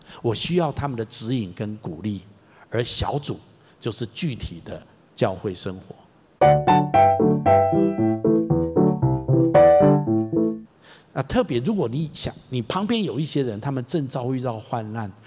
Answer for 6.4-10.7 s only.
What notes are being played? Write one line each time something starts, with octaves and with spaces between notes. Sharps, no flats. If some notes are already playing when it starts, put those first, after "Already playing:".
D2 D5 F#5
D3 F#3 F#5 A5
G2 E5 G5
D3 F#3 A3
G2 E5 G5
E3 G3
A2
E3 A3
E2
D3 F#3 A3
C2
C3 E3
E2 D5 F#5
D3 G3
A2
E3 A3